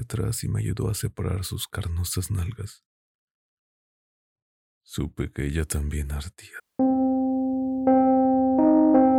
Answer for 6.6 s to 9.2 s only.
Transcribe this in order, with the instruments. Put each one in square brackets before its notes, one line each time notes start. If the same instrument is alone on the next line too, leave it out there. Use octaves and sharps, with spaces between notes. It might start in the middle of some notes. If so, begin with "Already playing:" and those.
[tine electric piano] C4
C4
D#4
C4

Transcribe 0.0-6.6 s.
atrás y me ayudó a separar sus carnosas nalgas, Supe que ella también ardía